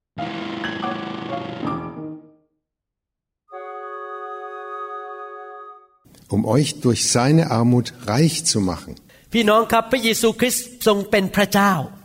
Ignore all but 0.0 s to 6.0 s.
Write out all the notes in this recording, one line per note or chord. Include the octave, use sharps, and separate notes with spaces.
C#2 E3 F5
G#6 F#7
C#5 F#5 D6
C#5 F5
E1 A1 D6
D#3
F#4 G#4 C#5 F#5 D#6